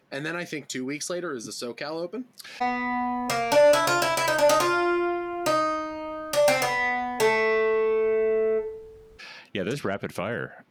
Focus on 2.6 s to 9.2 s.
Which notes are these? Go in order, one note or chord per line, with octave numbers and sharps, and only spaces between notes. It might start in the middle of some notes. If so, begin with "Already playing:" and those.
Already playing: B3
A#3
D4
E4
F4
E4
E4
D#4
D4
D#4
F4
D#4
D4
C4
B3
A3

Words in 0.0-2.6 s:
And then I think two weeks later is the SoCal Open.